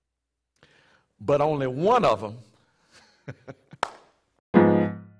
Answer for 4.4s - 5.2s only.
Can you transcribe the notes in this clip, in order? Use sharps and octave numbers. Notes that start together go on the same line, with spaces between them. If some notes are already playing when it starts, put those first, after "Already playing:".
G#2 F3 G#3 B3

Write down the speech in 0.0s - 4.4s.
But only one of them